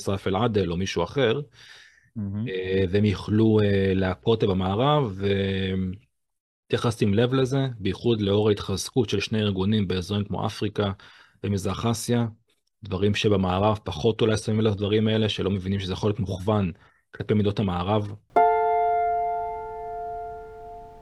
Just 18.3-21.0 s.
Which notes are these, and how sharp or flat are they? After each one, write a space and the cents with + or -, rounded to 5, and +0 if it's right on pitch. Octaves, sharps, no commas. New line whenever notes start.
A4 +0 F5 +0